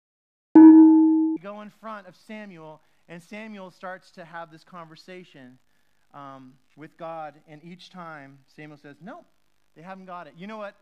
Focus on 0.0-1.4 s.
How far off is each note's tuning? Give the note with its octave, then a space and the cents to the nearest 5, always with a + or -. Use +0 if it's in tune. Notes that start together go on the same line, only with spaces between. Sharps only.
D#4 +35